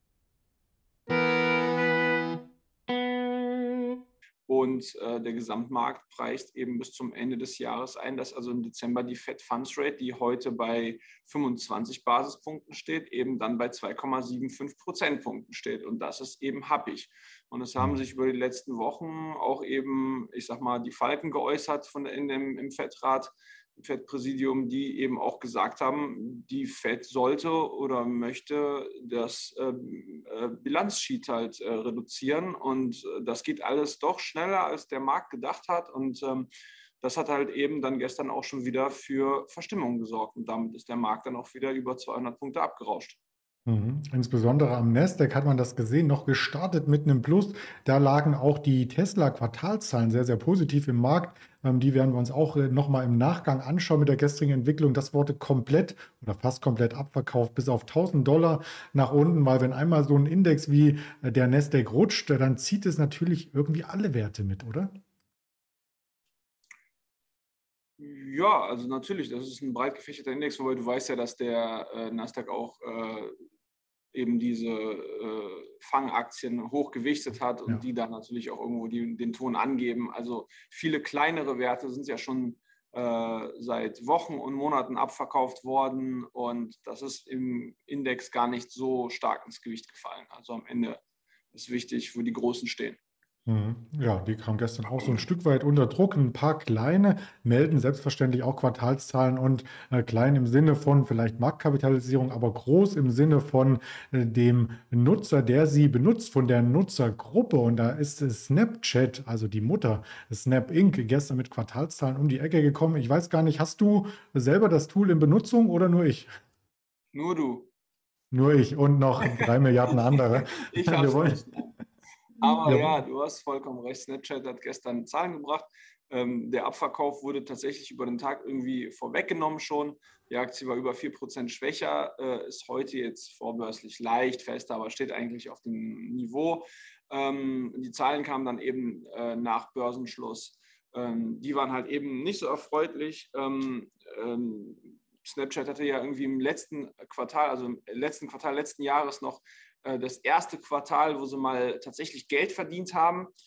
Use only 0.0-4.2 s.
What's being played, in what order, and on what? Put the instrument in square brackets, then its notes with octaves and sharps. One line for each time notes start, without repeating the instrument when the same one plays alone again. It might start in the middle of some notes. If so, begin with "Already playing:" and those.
[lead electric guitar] E3 [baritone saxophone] B3 [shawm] A#4
[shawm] B4
[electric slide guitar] B3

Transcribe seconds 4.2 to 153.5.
Und äh, der Gesamtmarkt preist eben bis zum Ende des Jahres ein, dass also im Dezember die Fed Funds Rate, die heute bei 25 Basispunkten steht, eben dann bei 2,75 Prozentpunkten steht. Und das ist eben happig. Und es haben sich über die letzten Wochen auch eben, ich sag mal, die Falken geäußert von in dem, im Fed-Rat, FED-Präsidium, die eben auch gesagt haben, die FED sollte oder möchte das äh, äh, Bilanzsheet halt äh, reduzieren. Und äh, das geht alles doch schneller, als der Markt gedacht hat. Und ähm, das hat halt eben dann gestern auch schon wieder für Verstimmung gesorgt. Und damit ist der Markt dann auch wieder über 200 Punkte abgerauscht. Mhm. Insbesondere am Nasdaq hat man das gesehen, noch gestartet mit einem Plus. Da lagen auch die Tesla-Quartalzahlen sehr, sehr positiv im Markt. Ähm, die werden wir uns auch äh, nochmal im Nachgang anschauen mit der gestrigen Entwicklung. Das wurde komplett oder fast komplett abverkauft bis auf 1000 Dollar nach unten, weil wenn einmal so ein Index wie äh, der Nasdaq rutscht, dann zieht es natürlich irgendwie alle Werte mit, oder? Ja, also natürlich, das ist ein breit gefächerter Index, wobei du weißt ja, dass der äh, Nasdaq auch äh, eben diese äh, Fangaktien hochgewichtet hat und ja. die dann natürlich auch irgendwo die, den Ton angeben. Also viele kleinere Werte sind ja schon äh, seit Wochen und Monaten abverkauft worden und das ist im Index gar nicht so stark ins Gewicht gefallen. Also am Ende ist wichtig, wo die Großen stehen. Mhm. Ja, die kamen gestern auch so ein Stück weit unter Druck. Ein paar kleine melden selbstverständlich auch Quartalszahlen und äh, klein im Sinne von vielleicht Marktkapitalisierung, aber groß im Sinne von äh, dem Nutzer, der sie benutzt, von der Nutzergruppe. Und da ist Snapchat, also die Mutter Snap Inc., gestern mit Quartalszahlen um die Ecke gekommen. Ich weiß gar nicht, hast du selber das Tool in Benutzung oder nur ich? Nur du. Nur ich und noch drei Milliarden andere. ich habe. Aber ja. ja. du hast vollkommen recht. Snapchat hat gestern Zahlen gebracht. Ähm, der Abverkauf wurde tatsächlich über den Tag irgendwie vorweggenommen schon. Die Aktie war über 4% schwächer, äh, ist heute jetzt vorbörslich leicht fester, aber steht eigentlich auf dem Niveau. Ähm, die Zahlen kamen dann eben äh, nach Börsenschluss. Ähm, die waren halt eben nicht so erfreulich. Ähm, ähm, Snapchat hatte ja irgendwie im letzten Quartal, also im letzten Quartal letzten Jahres noch das erste Quartal, wo sie mal tatsächlich Geld verdient haben.